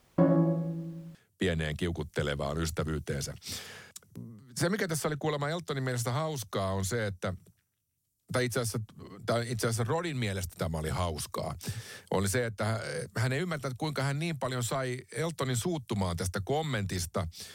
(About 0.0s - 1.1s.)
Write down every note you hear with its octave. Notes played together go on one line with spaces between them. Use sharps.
E3 F3 C#4 E4 C#5